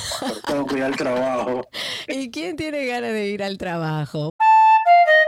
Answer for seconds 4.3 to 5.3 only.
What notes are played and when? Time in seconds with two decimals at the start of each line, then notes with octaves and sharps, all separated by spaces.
4.39 A5
4.85 F5
5.06 D#5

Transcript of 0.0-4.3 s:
me tengo que ir al trabajo. ¿Y quién tiene ganas de ir al trabajo?